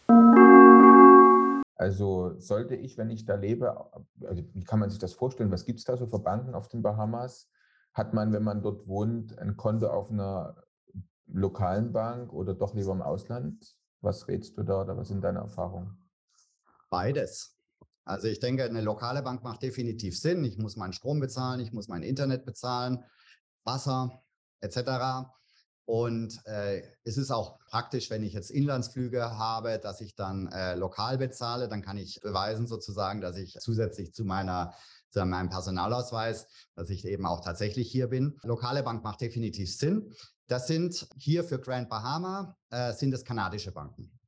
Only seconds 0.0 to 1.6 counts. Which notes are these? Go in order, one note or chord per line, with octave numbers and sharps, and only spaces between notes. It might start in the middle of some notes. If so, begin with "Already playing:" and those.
A#3
C#4 F#4
A#3
C#4 F#4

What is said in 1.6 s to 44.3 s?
Also sollte ich, wenn ich da lebe, also wie kann man sich das vorstellen? Was gibt es da so für Banken auf den Bahamas? Hat man, wenn man dort wohnt, ein Konto auf einer lokalen Bank oder doch lieber im Ausland? Was rätst du da oder was sind deine Erfahrungen? Beides. Also ich denke, eine lokale Bank macht definitiv Sinn. Ich muss meinen Strom bezahlen, ich muss mein Internet bezahlen, Wasser etc. Und äh, es ist auch praktisch, wenn ich jetzt Inlandsflüge habe, dass ich dann äh, lokal bezahle. Dann kann ich beweisen sozusagen, dass ich zusätzlich zu meiner zu meinem Personalausweis, dass ich eben auch tatsächlich hier bin. Lokale Bank macht definitiv Sinn. Das sind hier für Grand Bahama, äh, sind es kanadische Banken.